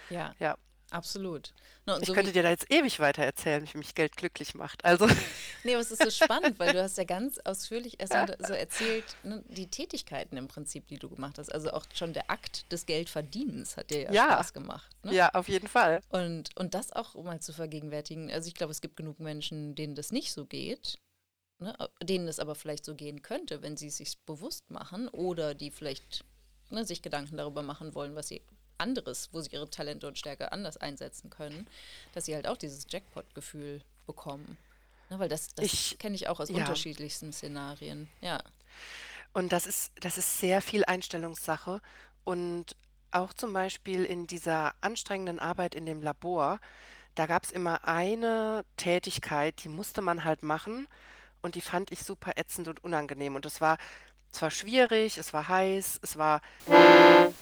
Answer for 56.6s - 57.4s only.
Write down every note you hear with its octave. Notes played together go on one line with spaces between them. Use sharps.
E3 F3 D4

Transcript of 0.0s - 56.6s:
Ja, Ja, absolut. Na, und ich so könnte wie, dir da jetzt ewig weiter erzählen, wie mich Geld glücklich macht. Also, nee, aber es ist so spannend, weil du hast ja ganz ausführlich erstmal so erzählt, ne, die Tätigkeiten im Prinzip, die du gemacht hast. Also auch schon der Akt des Geldverdienens hat dir ja ja, Spaß gemacht, ne? ja, auf jeden Fall. Und, und das auch mal zu vergegenwärtigen. Also ich glaube, es gibt genug Menschen, denen das nicht so geht, ne, denen es aber vielleicht so gehen könnte, wenn sie es sich bewusst machen oder die vielleicht ne, sich Gedanken darüber machen wollen, was sie anderes, wo sie ihre Talente und Stärke anders einsetzen können, dass sie halt auch dieses Jackpot-Gefühl bekommen. Ne, weil das, das kenne ich auch aus ja. unterschiedlichsten Szenarien. Ja. Und das ist, das ist sehr viel Einstellungssache. Und auch zum Beispiel in dieser anstrengenden Arbeit in dem Labor, da gab es immer eine Tätigkeit, die musste man halt machen. Und die fand ich super ätzend und unangenehm. Und es war zwar schwierig, es war heiß, es war